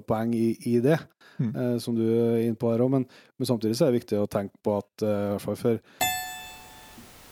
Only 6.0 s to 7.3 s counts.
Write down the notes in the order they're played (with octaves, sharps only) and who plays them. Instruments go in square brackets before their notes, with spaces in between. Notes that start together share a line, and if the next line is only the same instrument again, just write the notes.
[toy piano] F#5 [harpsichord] A5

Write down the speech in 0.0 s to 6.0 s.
poeng i, i det, Mm. eh, som du er inne på her òg. Men, men samtidig så er det viktig å tenke på at eh, i hvert fall for,